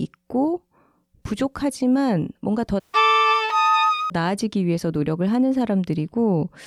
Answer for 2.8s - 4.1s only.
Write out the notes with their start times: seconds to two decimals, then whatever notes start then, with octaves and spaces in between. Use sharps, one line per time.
2.94 A4 D6
3.52 A5 D#6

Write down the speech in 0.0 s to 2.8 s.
있고 부족하지만 뭔가 더